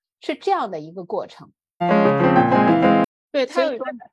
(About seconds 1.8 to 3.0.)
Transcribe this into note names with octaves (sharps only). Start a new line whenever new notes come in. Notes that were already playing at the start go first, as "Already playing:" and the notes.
Already playing: F3 F5
G#3 C#4
C#3
F3 C4
A#2 G5
G#3 C4 G#5
E3 F5
G#3 C4 F5